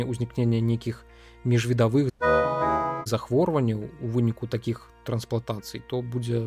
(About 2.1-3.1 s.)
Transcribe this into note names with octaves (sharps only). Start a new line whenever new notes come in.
D#2 B4 D#5
C#3 E3
D#2 E4 G#4
C#3 E3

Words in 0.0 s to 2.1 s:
ўзнікнення нейкіх міжвідавых